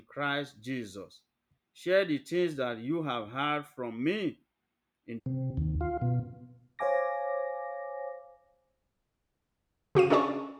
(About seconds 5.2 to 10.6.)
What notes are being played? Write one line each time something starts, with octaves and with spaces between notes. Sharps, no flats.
C3
D#2
F4
B2
C5 C#5 F5 G#5 D6 A#6
C#3 F#4 F5 D#7
C#4 D4 G#4 D5 A5 C#6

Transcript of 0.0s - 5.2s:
Christ Jesus. Share the things that you have heard from me in